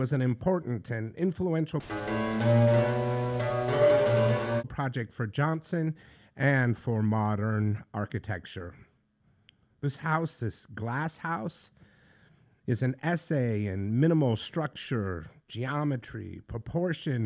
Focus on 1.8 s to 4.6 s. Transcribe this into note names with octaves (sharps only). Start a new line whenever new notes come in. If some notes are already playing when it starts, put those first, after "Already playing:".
G#2
A2
A#2
A#2
B2
B2
C#3
D3
D#3
C#3
C3
A#2
A2
B2
A#2